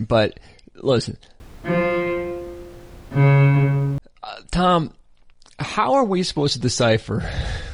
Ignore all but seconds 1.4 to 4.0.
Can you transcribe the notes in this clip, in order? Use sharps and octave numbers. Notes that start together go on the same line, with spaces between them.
F3
C#3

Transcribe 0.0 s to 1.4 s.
But listen,